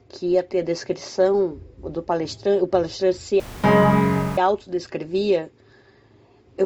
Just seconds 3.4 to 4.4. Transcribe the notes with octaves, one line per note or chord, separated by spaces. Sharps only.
F#2 C#3 G#3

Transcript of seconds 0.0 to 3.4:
que ia ter a descrição do palestrante, o palestrante se